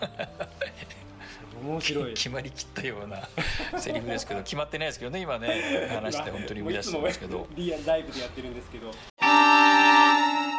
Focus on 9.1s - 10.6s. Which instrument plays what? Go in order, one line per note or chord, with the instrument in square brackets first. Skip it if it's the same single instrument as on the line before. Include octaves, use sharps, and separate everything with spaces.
[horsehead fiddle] C#4 D4 [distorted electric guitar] G4 [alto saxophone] A5 [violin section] A#5 E6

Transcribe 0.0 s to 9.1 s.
面白い。決まりきったようなセリフですけど決まってないですけどね今ね。話して本当に思い出してますけど。リアライブでやってるんですけど。